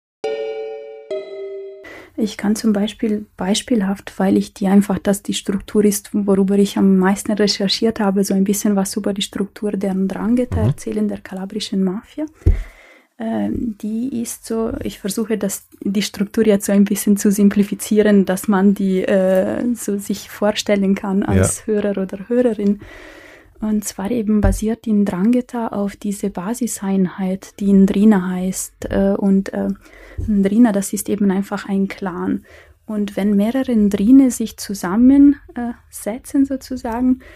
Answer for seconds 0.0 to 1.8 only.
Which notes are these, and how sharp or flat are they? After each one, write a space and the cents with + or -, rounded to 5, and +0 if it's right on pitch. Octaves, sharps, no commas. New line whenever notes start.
A4 +0 C#5 +30 G5 -25
G4 +0 D#5 +0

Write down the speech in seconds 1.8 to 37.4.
Ich kann zum Beispiel beispielhaft, weil ich die einfach, dass die Struktur ist, worüber ich am meisten recherchiert habe, so ein bisschen was über die Struktur der Ndrangheta mhm. erzählen, der kalabrischen Mafia. Ähm, die ist so, ich versuche das, die Struktur jetzt so ein bisschen zu simplifizieren, dass man die äh, so sich vorstellen kann als ja. Hörer oder Hörerin. Und zwar eben basiert in Drangheta auf diese Basiseinheit, die Indrina heißt. Äh, und äh, Indrina, das ist eben einfach ein Clan. Und wenn mehrere Indrine sich zusammensetzen äh, sozusagen,